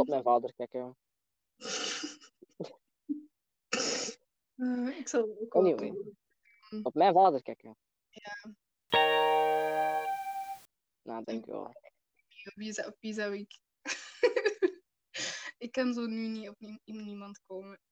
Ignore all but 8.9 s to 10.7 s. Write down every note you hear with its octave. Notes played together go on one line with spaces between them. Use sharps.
D#3 A#4 C#5 G5 A#5